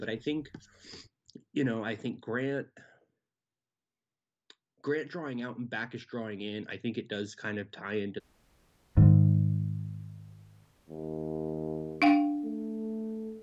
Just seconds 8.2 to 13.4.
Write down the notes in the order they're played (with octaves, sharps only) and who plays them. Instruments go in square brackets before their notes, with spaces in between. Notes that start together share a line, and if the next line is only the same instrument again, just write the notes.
[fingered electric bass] G#2 D#3
[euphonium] D#2
[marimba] D4 F5 G5
[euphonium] A3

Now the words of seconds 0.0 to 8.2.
But I think, you know, I think Grant. Grant drawing out and Backes drawing in, I think it does kind of tie into